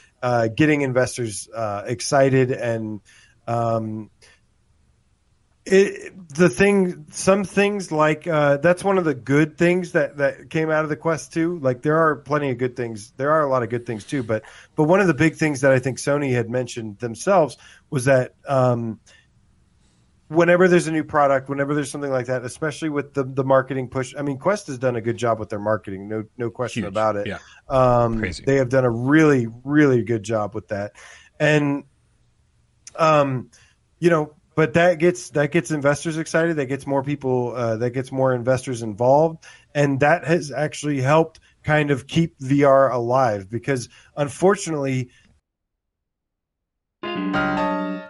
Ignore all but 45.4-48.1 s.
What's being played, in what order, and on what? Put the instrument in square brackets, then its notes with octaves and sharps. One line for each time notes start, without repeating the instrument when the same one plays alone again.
[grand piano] G#3 [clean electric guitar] F4 E5 F5
[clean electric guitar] F#3 G3 D4
[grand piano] C#2 D#5 F6
C#5 D#5 A5